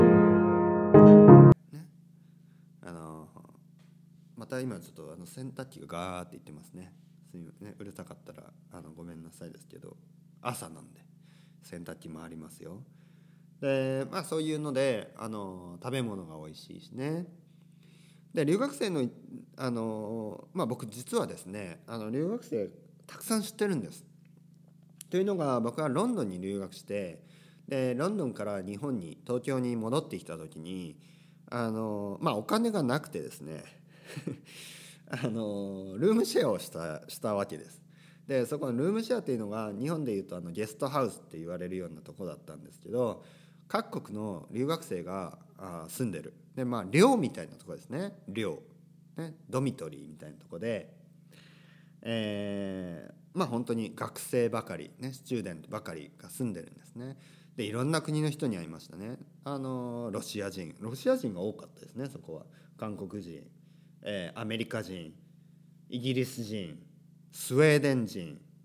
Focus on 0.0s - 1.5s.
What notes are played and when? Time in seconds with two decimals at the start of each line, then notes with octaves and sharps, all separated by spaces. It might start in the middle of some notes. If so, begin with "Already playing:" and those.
Already playing: F3 G#3 A#3
0.94 D#3 G#3
1.28 C#3 F3